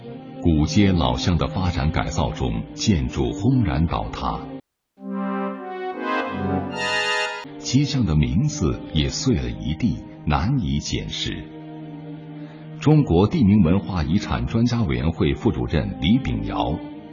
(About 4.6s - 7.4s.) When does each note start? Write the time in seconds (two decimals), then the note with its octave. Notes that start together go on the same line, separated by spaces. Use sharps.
4.99 G3 C4
5.57 F#4
5.93 A#3 C4 D#4 G#4 B4 C5
6.28 F#2 C#3 G3 B3
6.72 G#4 B4 D#5 A5 A#5 F6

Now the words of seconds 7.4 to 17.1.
街巷的名字也碎了一地，难以检视。中国地名文化遗产专家委员会副主任李炳尧：